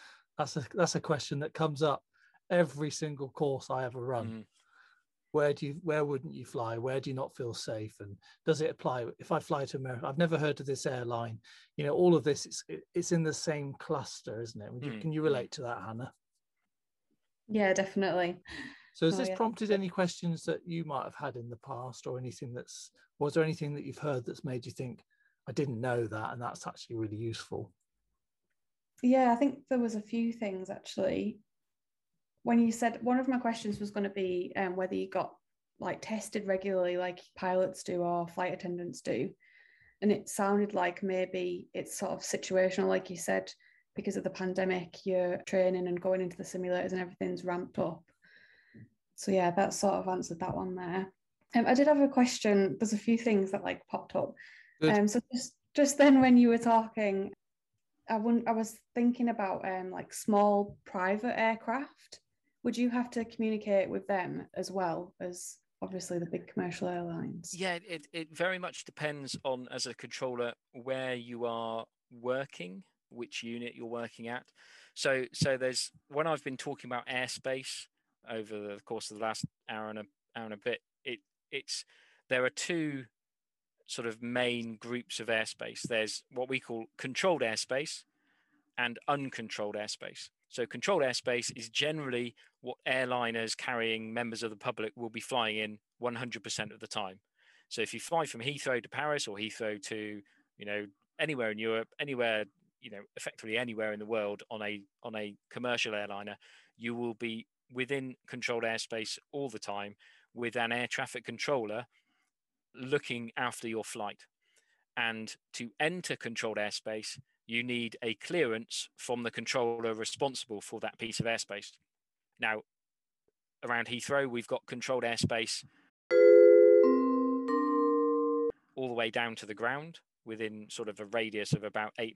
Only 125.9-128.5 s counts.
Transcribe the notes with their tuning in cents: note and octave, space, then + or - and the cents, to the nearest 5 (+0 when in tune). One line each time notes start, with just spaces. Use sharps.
F4 +0 G#4 +0 B4 +40
C4 +0 A#4 +40
D4 +0 A#4 +0 C6 +0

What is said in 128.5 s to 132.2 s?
all the way down to the ground within sort of a radius of about eight